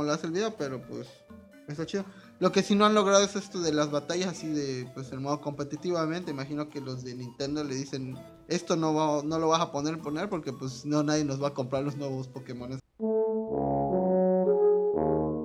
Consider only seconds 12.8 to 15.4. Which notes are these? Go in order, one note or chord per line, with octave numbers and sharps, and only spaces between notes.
A3
C#2
F#3
G#4
D#2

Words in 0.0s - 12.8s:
lo hace el video, pero pues está chido. Lo que sí no han logrado es esto de las batallas así de, pues el modo competitivamente. Imagino que los de Nintendo le dicen, esto no, va, no lo vas a poner, poner, porque pues no nadie nos va a comprar los nuevos Pokémon